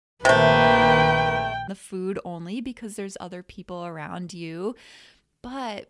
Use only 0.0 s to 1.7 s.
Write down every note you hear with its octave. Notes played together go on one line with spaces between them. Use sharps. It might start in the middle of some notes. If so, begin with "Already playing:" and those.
A#1 C3 D#3 A3 A#3 B4 G5